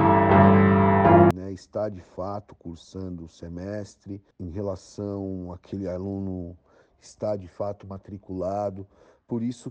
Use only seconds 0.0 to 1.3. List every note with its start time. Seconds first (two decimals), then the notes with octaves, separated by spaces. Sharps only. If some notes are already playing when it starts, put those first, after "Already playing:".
Already playing: A1 G2 D3 E4
0.29 A1 G2 D3
1.04 A1 G2 E3 F4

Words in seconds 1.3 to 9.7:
né, está de fato cursando o semestre, em relação àquele aluno está de fato matriculado. Por isso